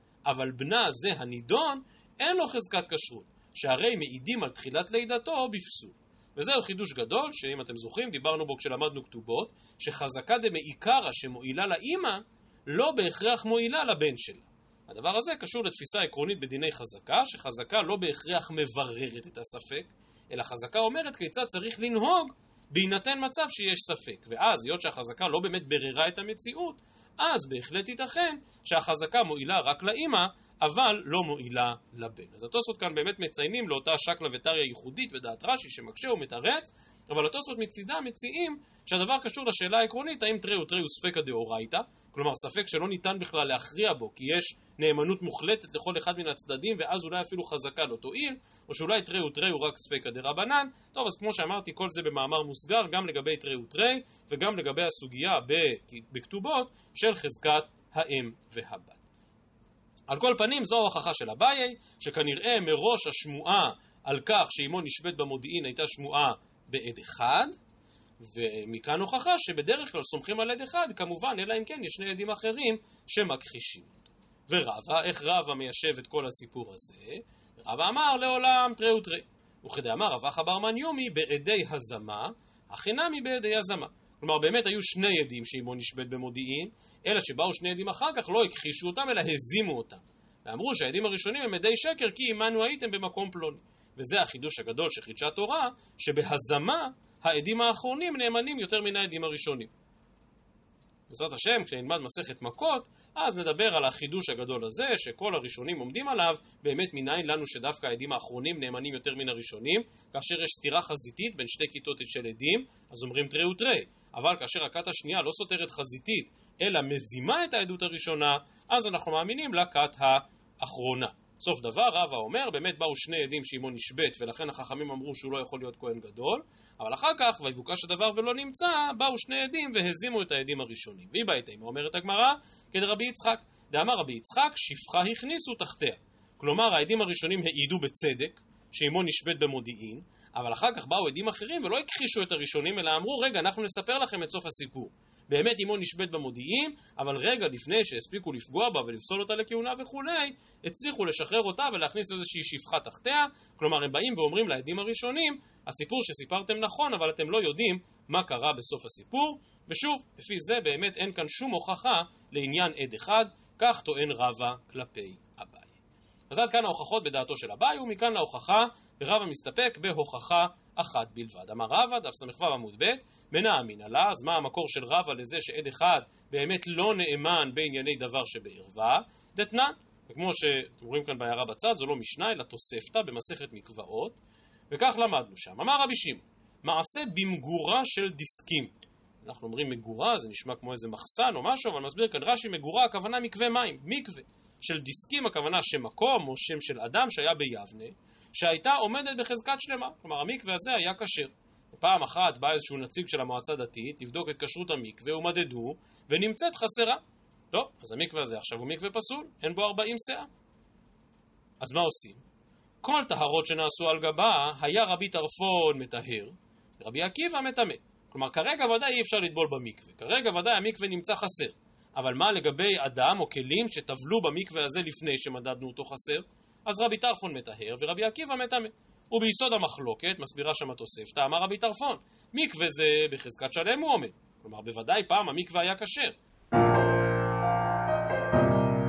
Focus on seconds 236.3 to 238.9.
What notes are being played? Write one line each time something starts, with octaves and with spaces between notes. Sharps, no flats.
A#1 A#2 A#3 F5
C5
F5
F5
D#5
C5
C2 A#2 G3 A#3 D#5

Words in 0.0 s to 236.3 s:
אבל בנה זה הנידון, אין לו חזקת כשרות, שהרי מעידים על תחילת לידתו בפסול. וזהו חידוש גדול, שאם אתם זוכרים, דיברנו בו כשלמדנו כתובות, שחזקה דמעיקרא שמועילה לאימא, לא בהכרח מועילה לבן שלה. הדבר הזה קשור לתפיסה עקרונית בדיני חזקה, שחזקה לא בהכרח מבררת את הספק, אלא חזקה אומרת כיצד צריך לנהוג בהינתן מצב שיש ספק. ואז, היות שהחזקה לא באמת בררה את המציאות, אז בהחלט ייתכן שהחזקה מועילה רק לאימא, אבל לא מועילה לבן. אז התוספות כאן באמת מציינים לאותה שקלא וטריא ייחודית בדעת רש"י שמקשה ומתרץ, אבל התוספות מצידה מציעים שהדבר קשור לשאלה העקרונית האם תרי ותרי הוא ספקא דאורייתא, כלומר ספק שלא ניתן בכלל להכריע בו כי יש נאמנות מוחלטת לכל אחד מן הצדדים ואז אולי אפילו חזקה לא תועיל, או שאולי תרי ותרי הוא רק ספקא דרבנן. טוב, אז כמו שאמרתי, כל זה במאמר מוסגר גם לגבי תרי ותרי וגם לגבי הסוגיה בכתובות של חזקת האם והבת. על כל פנים זו ההוכחה של אביי, שכנראה מראש השמועה על כך שאמו נשבית במודיעין הייתה שמועה בעד אחד, ומכאן הוכחה שבדרך כלל סומכים על עד אחד, כמובן, אלא אם כן יש שני עדים אחרים שמכחישים אותו. ורבא, איך רבא מיישב את כל הסיפור הזה? רבא אמר לעולם תרי ותרי. וכדאמר רב אחא בר מניומי בעדי הזמה, החינמי בעדי הזמה. כלומר, באמת היו שני עדים שאימו נשבית במודיעין, אלא שבאו שני עדים אחר כך, לא הכחישו אותם, אלא הזימו אותם. ואמרו שהעדים הראשונים הם עדי שקר, כי עמנו הייתם במקום פלוני. וזה החידוש הגדול של חידשה תורה, שבהזמה העדים האחרונים נאמנים יותר מן העדים הראשונים. בעזרת השם, כשנלמד מסכת מכות, אז נדבר על החידוש הגדול הזה, שכל הראשונים עומדים עליו, באמת מניין לנו שדווקא העדים האחרונים נאמנים יותר מן הראשונים, כאשר יש סתירה חזיתית בין שתי כיתות של עדים, אז אומרים תרי ותרי, אבל כאשר הכת השנייה לא סותרת חזיתית, אלא מזימה את העדות הראשונה, אז אנחנו מאמינים לכת האחרונה. סוף דבר, רבא אומר, באמת באו שני עדים שאימו נשבית, ולכן החכמים אמרו שהוא לא יכול להיות כהן גדול, אבל אחר כך, ויבוקש הדבר ולא נמצא, באו שני עדים והזימו את העדים הראשונים. והיא בעת אימה, אומרת הגמרא, כדרבי יצחק. דאמר רבי יצחק, שפחה הכניסו תחתיה. כלומר, העדים הראשונים העידו בצדק, שאימו נשבית במודיעין, אבל אחר כך באו עדים אחרים ולא הכחישו את הראשונים, אלא אמרו, רגע, אנחנו נספר לכם את סוף הסיפור. באמת אמו נשבית במודיעין, אבל רגע לפני שהספיקו לפגוע בה ולפסול אותה לכהונה וכולי, הצליחו לשחרר אותה ולהכניס איזושהי שפחה תחתיה, כלומר הם באים ואומרים לעדים הראשונים, הסיפור שסיפרתם נכון, אבל אתם לא יודעים מה קרה בסוף הסיפור, ושוב, לפי זה באמת אין כאן שום הוכחה לעניין עד אחד, כך טוען רבא כלפי אביי. אז עד כאן ההוכחות בדעתו של אביי, ומכאן להוכחה, ורבא מסתפק בהוכחה אחת בלבד. אמר רבא, דף ס"ו עמוד ב', מנה אמינא לה, אז מה המקור של רבא לזה שעד אחד באמת לא נאמן בענייני דבר שבערווה? דתנן. וכמו שאתם רואים כאן בהערה בצד, זו לא משנה אלא תוספתא במסכת מקוואות, וכך למדנו שם. אמר רבי שמעון, מעשה במגורה של דיסקים. אנחנו אומרים מגורה, זה נשמע כמו איזה מחסן או משהו, אבל מסביר כאן רש"י מגורה, הכוונה מקווה מים, מקווה. של דיסקים, הכוונה שם מקום או שם של אדם שהיה ביבנה, שהייתה עומדת בחזקת שלמה. כלומר, המקווה הזה היה כשר. פעם אחת בא איזשהו נציג של המועצה הדתית לבדוק את כשרות המקווה, ומדדו, ונמצאת חסרה. טוב, אז המקווה הזה עכשיו הוא מקווה פסול, אין בו 40 סאה. אז מה עושים? כל טהרות שנעשו על גבה, היה רבי טרפון מטהר, ורבי עקיבא מטמא. כלומר, כרגע ודאי אי אפשר לטבול במקווה. כרגע ודאי המקווה נמצא חסר. אבל מה לגבי אדם או כלים שטבלו במקווה הזה לפני שמדדנו אותו חסר? אז רבי טרפון מטהר ורבי עקיבא מטמא. וביסוד המחלוקת, מסבירה שם התוספתא, אמר רבי טרפון, מקווה זה בחזקת שלם הוא עומד. כלומר, בוודאי פעם המקווה היה כשר.